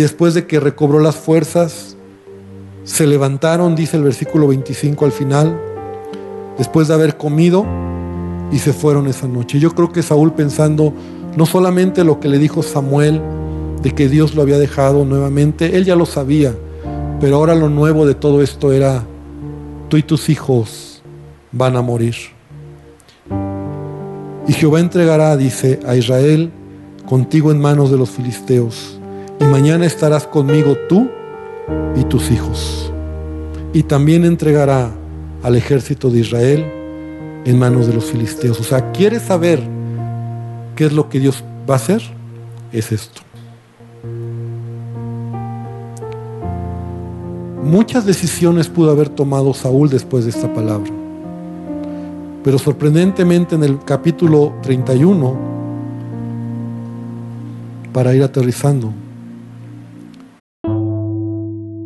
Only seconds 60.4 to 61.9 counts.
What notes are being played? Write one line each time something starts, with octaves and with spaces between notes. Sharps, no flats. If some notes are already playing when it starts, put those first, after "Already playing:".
G#2 E4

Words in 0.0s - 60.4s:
después de que recobró las fuerzas, se levantaron, dice el versículo 25 al final, después de haber comido, y se fueron esa noche. Yo creo que Saúl pensando no solamente lo que le dijo Samuel, de que Dios lo había dejado nuevamente, él ya lo sabía, pero ahora lo nuevo de todo esto era, tú y tus hijos van a morir. Y Jehová entregará, dice, a Israel contigo en manos de los filisteos, y mañana estarás conmigo tú y tus hijos. Y también entregará al ejército de Israel en manos de los filisteos. O sea, ¿quieres saber qué es lo que Dios va a hacer? Es esto. Muchas decisiones pudo haber tomado Saúl después de esta palabra. Pero sorprendentemente en el capítulo 31, para ir aterrizando,